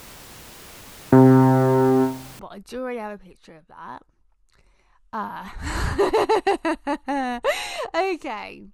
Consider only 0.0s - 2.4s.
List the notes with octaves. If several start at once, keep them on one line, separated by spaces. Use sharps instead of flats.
C3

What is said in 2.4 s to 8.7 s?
but I do already have a picture of that. Uh, okay.